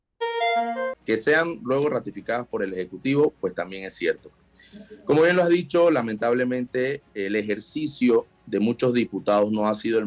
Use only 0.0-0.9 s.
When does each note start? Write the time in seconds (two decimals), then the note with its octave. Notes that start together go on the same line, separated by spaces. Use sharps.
0.21 A#4
0.40 F5
0.56 A#3
0.76 C5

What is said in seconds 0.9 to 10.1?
Que sean luego ratificadas por el Ejecutivo, pues también es cierto. Como bien lo has dicho, lamentablemente el ejercicio de muchos diputados no ha sido el